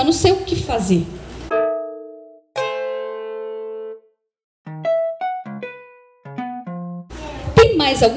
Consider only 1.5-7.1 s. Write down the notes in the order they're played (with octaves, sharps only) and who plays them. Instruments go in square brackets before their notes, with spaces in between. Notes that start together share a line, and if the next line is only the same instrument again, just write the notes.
[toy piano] D#4 A4 A#4 D5 E5
[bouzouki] A3 C5 G#5
[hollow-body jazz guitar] D#3
E5
F#5
C#2
B4
C#3
B3
F3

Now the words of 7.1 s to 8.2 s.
Tem mais algum?